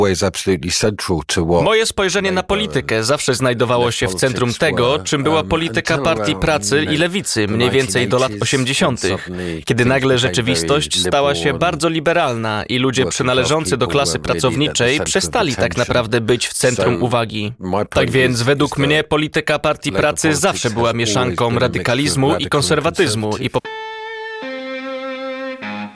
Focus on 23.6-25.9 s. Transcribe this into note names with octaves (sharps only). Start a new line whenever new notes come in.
A4
C4
G#2